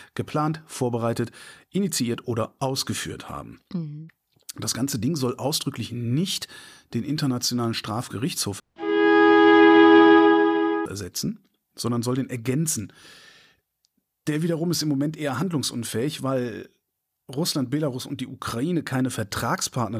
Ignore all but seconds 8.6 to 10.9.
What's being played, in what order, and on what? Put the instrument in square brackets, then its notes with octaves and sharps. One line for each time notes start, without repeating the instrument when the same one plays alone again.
[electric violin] E4 G#4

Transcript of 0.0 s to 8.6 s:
geplant, vorbereitet, initiiert oder ausgeführt haben. Mhm. Das ganze Ding soll ausdrücklich nicht den Internationalen Strafgerichtshof